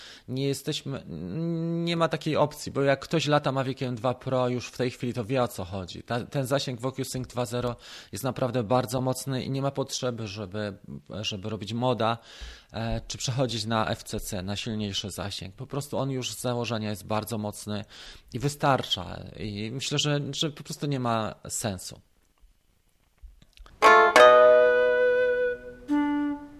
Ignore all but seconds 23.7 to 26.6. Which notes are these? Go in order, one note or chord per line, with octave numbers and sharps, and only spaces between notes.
G#3 A3 F4 A4
B2 B4 D#5
D4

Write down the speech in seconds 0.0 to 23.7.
nie jesteśmy, nie ma takiej opcji, bo jak ktoś lata Maviciem 2 Pro już w tej chwili to wie o co chodzi. Ta, ten zasięg w OcuSync 2.0 jest naprawdę bardzo mocny i nie ma potrzeby, żeby, żeby robić moda, czy przechodzić na FCC, na silniejszy zasięg. Po prostu on już z założenia jest bardzo mocny i wystarcza. I myślę, że, że po prostu nie ma sensu.